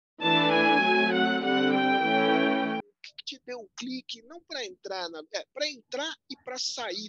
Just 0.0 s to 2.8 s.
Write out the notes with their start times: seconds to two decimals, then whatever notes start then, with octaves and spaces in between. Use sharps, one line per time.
0.21 E3 A3 D4 A5
0.52 G#5
0.83 F#3 A3 C4
1.13 F#5
1.44 D3 G3 C4 F#5
1.74 G5
2.04 E3 A3 C#4